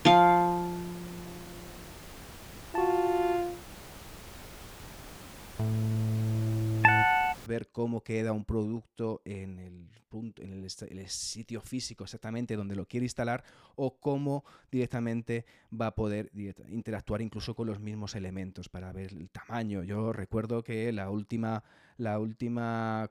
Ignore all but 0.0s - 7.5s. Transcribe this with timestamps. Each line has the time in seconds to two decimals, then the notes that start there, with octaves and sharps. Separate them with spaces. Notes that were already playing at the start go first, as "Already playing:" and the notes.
0.05 F3 F5
2.75 F4 F#4 A5
5.59 A2
6.85 F#5 A5